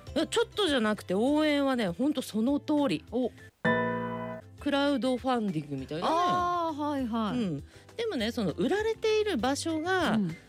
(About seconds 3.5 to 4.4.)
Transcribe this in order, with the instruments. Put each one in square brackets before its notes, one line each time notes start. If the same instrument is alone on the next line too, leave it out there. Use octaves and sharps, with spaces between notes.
[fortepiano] A#1 [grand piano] B4 A6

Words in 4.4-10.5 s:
クラウドファンディングみたいなね。ああはいはい。うん、でもねその売られている場所が、うん。